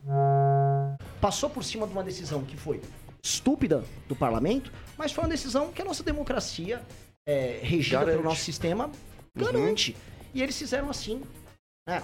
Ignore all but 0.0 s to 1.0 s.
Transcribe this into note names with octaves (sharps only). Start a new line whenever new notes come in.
C#3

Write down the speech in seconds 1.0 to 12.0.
passou por cima de uma decisão que foi estúpida do parlamento, mas foi uma decisão que a nossa democracia, é, regida Garante. pelo nosso sistema, garante. E eles fizeram assim. né?